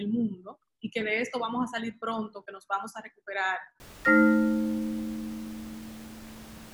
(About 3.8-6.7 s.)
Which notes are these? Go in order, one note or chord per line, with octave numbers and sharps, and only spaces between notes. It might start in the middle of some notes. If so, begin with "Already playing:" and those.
A3 D#4 C5 F6 A#6